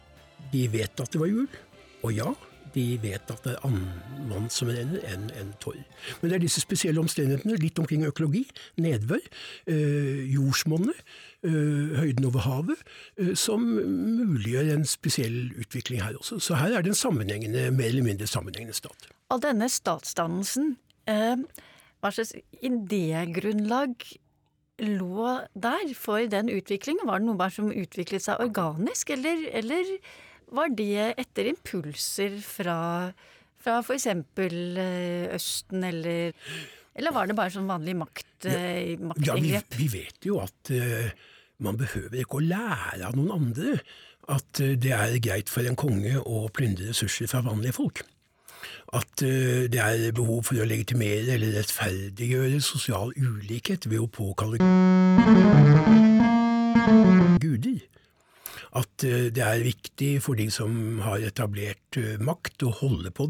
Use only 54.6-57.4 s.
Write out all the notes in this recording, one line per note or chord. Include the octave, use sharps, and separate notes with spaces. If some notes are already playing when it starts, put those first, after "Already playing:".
Already playing: F#3
A#3
A3
F#3
G#3
D3
D3
D#3
A3
A#3
A#3
A3
F#3
F3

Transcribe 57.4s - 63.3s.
guder at eh, det er viktig for de som har etablert eh, makt, å holde på